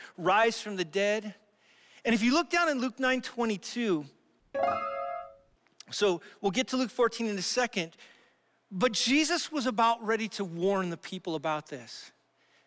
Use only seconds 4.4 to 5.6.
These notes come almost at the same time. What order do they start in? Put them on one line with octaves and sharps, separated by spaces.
C#5 E5 F5 D#6 E6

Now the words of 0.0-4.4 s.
rise from the dead. And if you look down in Luke 9 22,